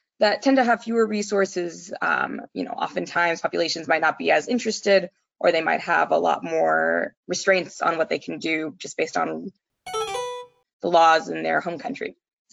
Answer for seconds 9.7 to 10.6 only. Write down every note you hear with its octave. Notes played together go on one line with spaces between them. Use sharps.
F#5
A4
G#5
G4
B4